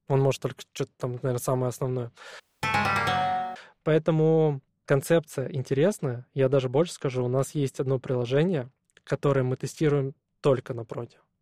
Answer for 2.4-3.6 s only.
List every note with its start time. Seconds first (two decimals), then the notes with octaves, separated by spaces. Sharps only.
2.63 A3
2.74 G#3
2.85 G3
2.96 A#3
3.07 F#3